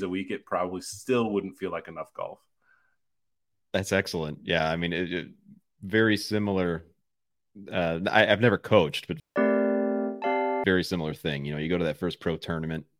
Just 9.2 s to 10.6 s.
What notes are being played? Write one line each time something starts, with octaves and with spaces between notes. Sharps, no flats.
A3 C4 G4 A#4 D5
C4 G4 D5 F5 A5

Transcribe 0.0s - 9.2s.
a week, it probably still wouldn't feel like enough golf. That's excellent. Yeah. I mean, it, it, very similar. Uh, I, have never coached, but